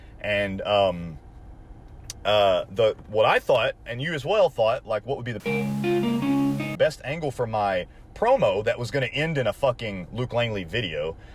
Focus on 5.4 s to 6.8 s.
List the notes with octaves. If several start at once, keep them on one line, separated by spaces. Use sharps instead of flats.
C#3 G#3 A#4
F4
A#3
C#3 G#3 C#4
D#4